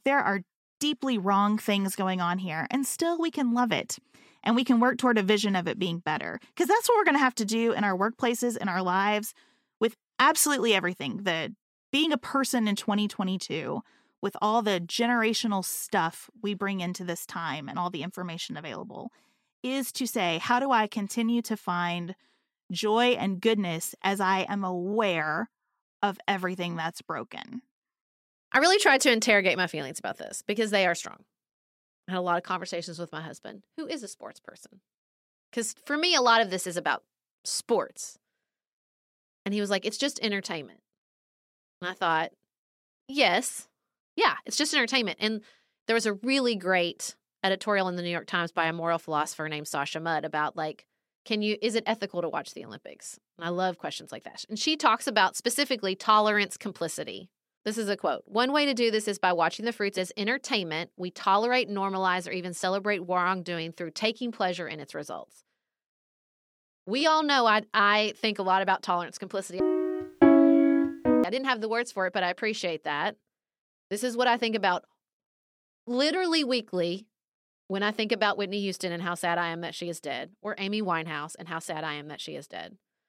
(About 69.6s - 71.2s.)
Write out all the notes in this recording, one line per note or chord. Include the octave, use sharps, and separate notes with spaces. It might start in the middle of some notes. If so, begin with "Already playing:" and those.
Already playing: D#4 F#4
C#4 E4
B3 D#4